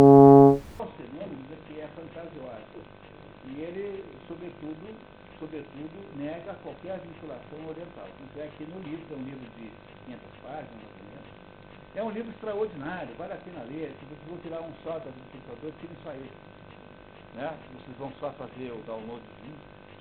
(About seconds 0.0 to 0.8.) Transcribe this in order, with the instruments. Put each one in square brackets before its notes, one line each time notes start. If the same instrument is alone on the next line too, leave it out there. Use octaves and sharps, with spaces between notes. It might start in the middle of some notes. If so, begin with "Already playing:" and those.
Already playing: [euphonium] C#3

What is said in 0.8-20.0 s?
os fenômenos, é que é fantasiosa. E ele, sobretudo, sobretudo, nega qualquer vinculação oriental. Tanto é que no livro, é um livro de 500 páginas, é um livro extraordinário, vale a pena ler. Se vocês vão tirar um só do computador, tirem só ele. Né? Vocês vão só fazer o downloadzinho.